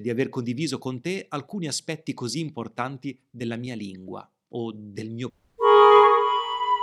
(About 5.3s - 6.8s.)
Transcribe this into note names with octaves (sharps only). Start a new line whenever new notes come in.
G#4 A#4 B5 C#6
B5